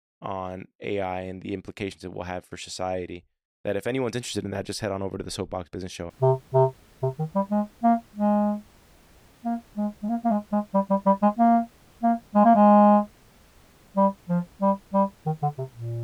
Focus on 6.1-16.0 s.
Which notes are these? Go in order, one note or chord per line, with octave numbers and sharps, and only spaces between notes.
C3
C3
C3
D#3
G3
G#3
A#3
G#3
A#3
G#3
G#3
A#3
A#3
G#3
G#3
G3
G3
G3
G#3
A#3
A#3
G#3
A#3
G#3
G3
F3
G3
G3
D#3
D3
C3
A#2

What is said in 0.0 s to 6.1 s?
on AI and the implications it will have for society. That if anyone's interested in that, just head on over to the Soapbox Business Show